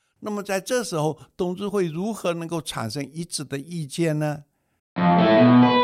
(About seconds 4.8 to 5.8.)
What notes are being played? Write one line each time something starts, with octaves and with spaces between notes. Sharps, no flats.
F2
A3 E4
B2
B4